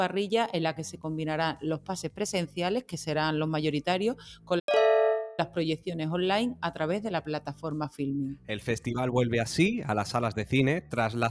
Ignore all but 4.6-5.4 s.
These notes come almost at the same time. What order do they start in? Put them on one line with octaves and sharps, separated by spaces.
D5 F5 A4 E5